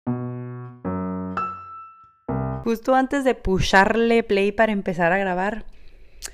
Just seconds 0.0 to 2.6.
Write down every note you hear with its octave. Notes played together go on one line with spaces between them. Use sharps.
B2
F#2
E6
C2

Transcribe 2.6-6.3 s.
justo antes de pusharle play para empezar a grabar,